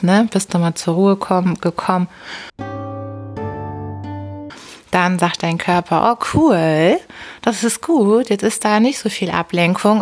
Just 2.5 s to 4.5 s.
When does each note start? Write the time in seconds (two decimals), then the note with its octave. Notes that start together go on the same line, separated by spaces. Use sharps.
2.59 G#2 C#4 G4
3.36 D2 G2 A4 D5
4.04 D4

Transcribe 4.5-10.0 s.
dann sagt dein Körper, oh cool, das ist gut, jetzt ist da nicht so viel Ablenkung.